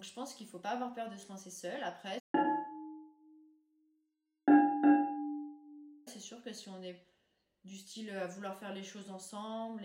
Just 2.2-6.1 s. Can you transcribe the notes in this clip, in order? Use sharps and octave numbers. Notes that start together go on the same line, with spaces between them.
D#4
D4
D4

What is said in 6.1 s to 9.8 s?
c'est sûr que si on est du style à vouloir faire les choses ensemble